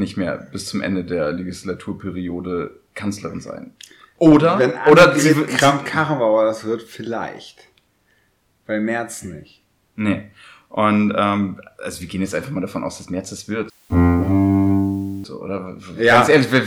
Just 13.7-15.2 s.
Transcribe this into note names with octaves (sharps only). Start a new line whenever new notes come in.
F2
G2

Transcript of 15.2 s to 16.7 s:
so, oder? Ja. Ganz ehrlich, wer,